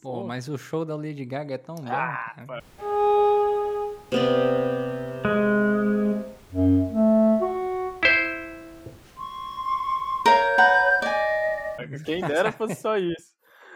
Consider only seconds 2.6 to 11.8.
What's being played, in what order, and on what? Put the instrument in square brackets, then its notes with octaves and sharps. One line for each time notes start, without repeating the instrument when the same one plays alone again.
[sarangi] G#4
[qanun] C3 B3 D5
[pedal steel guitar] G#3
[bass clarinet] F#2
A3
F#4
[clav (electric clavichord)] E4 C5
[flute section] C6 C#6
[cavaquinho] A#4 F5 [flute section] C#5 G6
[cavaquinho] B4 F#5 A#5
[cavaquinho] D5 G#5 [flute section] D#5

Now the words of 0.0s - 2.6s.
Pô, mas o show da Lady Gaga é tão bom. Ah,